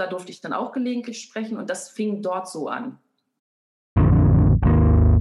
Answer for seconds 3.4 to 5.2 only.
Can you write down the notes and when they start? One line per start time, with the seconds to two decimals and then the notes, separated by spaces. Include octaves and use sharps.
3.97 A1 F2 D3
4.63 G#1 D#2 A#3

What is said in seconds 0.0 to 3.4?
Da durfte ich dann auch gelegentlich sprechen und das fing dort so an.